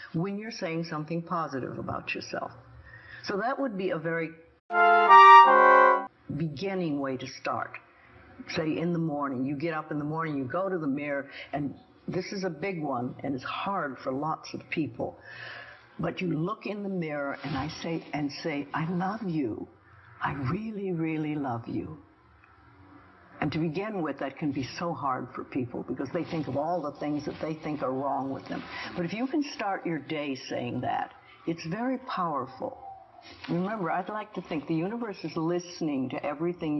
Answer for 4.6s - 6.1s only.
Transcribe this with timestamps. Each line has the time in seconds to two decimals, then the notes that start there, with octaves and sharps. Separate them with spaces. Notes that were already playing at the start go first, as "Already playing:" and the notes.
4.73 G#3 F4 A4 F5
5.09 G4 A#5 D6
5.46 G#3 C#4 F#4 C5 G5 B5